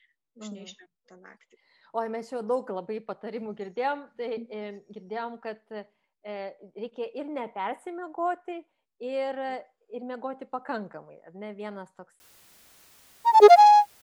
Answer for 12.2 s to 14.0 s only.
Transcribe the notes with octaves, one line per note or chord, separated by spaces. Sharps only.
A#5
A5
G#4
F5
G#5